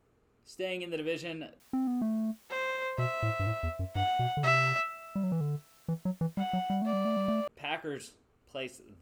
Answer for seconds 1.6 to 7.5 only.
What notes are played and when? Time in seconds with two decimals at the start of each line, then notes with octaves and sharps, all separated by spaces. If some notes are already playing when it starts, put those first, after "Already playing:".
1.73 C4
1.87 B3
2.02 A3
2.50 C5
2.98 B2 E5
3.23 A2
3.39 G2
3.47 A2
3.63 E2
3.79 F#2
3.95 G2 F#5
4.19 B2
4.37 D3
4.43 C3 E5
5.15 G3
5.23 F#3
5.32 E3
5.41 D3
5.88 E3
6.05 F#3
6.21 E3
6.37 G3 F#5
6.53 F#3
6.70 G3
6.82 A3 D5
6.93 G3
7.05 A3
7.17 G3
7.28 A3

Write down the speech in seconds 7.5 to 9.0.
Packers placed